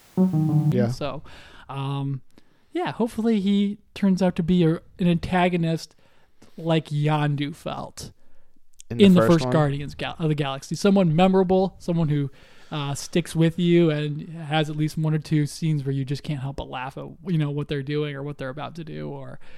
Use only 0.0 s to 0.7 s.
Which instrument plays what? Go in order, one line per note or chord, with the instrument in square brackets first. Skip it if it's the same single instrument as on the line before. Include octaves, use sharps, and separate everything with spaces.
[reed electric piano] F#3
D#3
D3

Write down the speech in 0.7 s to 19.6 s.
Mm-hmm. Yeah. So, um, yeah, hopefully he turns out to be a, an antagonist like Yondu felt in, the, first, one. Guardians Gal- of the Galaxy. Someone memorable, someone who uh, sticks with you and has at least one or two scenes where you just can't help but laugh at you know what they're doing or what they're about to do or